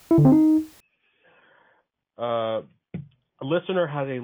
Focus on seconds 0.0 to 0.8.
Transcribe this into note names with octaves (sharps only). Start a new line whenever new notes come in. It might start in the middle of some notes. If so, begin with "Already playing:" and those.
E4
D3
C4
D#4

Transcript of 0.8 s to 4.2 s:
Uh, a listener has a